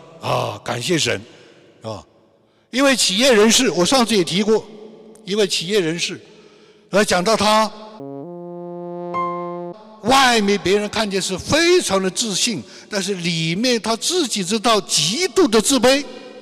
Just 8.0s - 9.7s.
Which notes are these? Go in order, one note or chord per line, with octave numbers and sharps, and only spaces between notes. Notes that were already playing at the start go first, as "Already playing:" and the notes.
Already playing: C#3
F3
C6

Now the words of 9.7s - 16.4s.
外面别人看见是非常的自信，但是里面他自己知道极度的自卑，